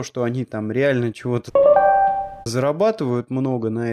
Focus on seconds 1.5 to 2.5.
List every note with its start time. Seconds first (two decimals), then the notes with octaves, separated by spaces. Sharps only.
1.55 C#5
1.66 D5
1.76 G5